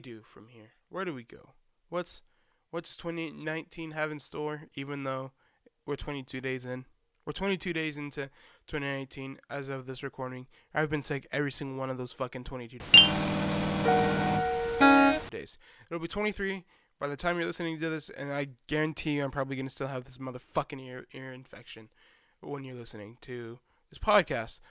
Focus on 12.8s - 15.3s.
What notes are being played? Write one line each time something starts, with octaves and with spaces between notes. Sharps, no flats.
G2 D#3 F7 G7
A#4 F#5
C#4 D#4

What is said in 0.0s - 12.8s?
do from here? Where do we go? What's what's 2019 have in store even though we're 22 days in? We're 22 days into 2019 as of this recording. I've been sick every single one of those fucking 22